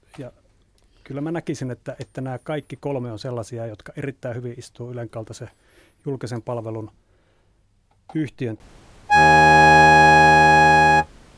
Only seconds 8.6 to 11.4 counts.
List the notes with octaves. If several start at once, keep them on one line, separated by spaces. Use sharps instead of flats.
D#2 G#5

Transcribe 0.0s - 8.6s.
Ja kyllä mä näkisin, että, että nämä kaikki kolme on sellaisia, jotka erittäin hyvin istuu Ylen kaltaisen julkisen palvelun yhtiön